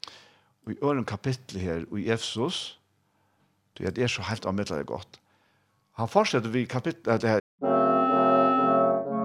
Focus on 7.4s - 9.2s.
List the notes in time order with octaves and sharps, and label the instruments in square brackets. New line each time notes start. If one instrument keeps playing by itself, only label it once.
[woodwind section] F#2 C#3 F#3 A3 C4
F#2 C#3 F#3 A3
F#2 C#3 F#3 A3
C#3 F#3 A3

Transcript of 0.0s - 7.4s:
i øren kapittel her i Efsos, det er så helt anmeddelig godt. Han fortsetter vi kapittel, at